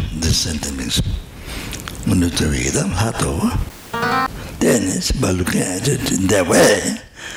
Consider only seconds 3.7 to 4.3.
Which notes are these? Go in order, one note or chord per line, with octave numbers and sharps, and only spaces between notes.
A#3
B3
C4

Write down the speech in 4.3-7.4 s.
then it's by looking at it in that way.